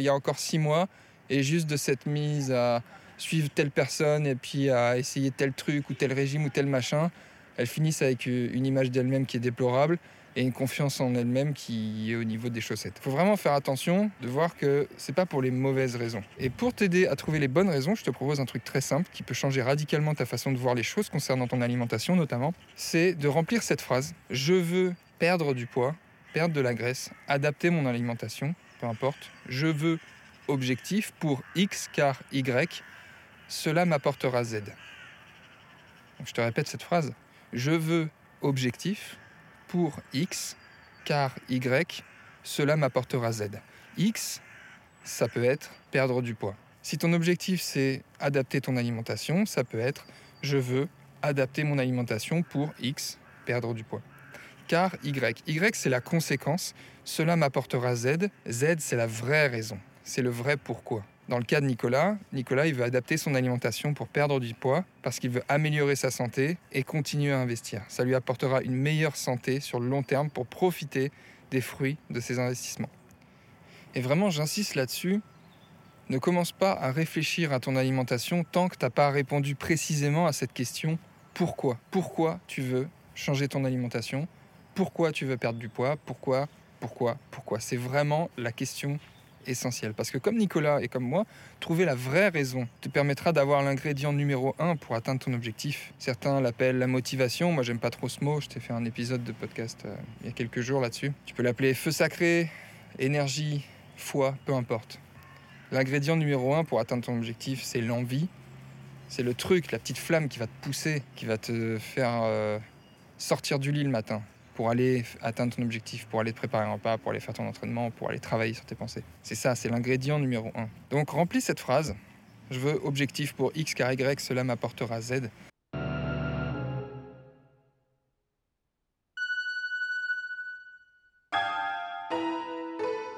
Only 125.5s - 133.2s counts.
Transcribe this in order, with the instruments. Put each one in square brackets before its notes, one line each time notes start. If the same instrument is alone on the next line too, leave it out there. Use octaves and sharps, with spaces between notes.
[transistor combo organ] D2 B2 D3 F#3 E5 F6
C3 G#4
[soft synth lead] F#6
[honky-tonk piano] F5 G5 A5 D#6 G#6
E4 B4 A#5
A4 B4